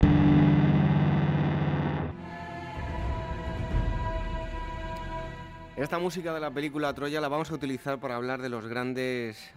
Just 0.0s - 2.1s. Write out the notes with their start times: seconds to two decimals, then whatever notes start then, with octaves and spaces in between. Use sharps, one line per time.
0.03 E2 G2 D3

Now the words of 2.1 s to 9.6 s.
Esta música de la película Troya la vamos a utilizar para hablar de los grandes